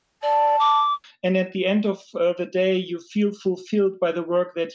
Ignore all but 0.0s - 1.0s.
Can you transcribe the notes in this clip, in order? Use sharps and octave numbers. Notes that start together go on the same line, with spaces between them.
D5 A5
D6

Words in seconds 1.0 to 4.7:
And at the end of uh, the day, you feel fulfilled by the work that